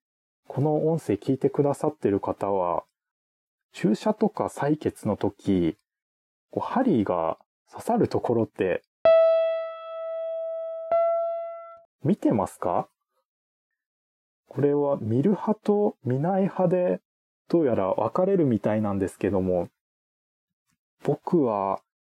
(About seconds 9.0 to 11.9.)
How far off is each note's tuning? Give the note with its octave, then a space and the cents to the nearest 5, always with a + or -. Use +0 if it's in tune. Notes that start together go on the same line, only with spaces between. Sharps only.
E5 -15
E5 +30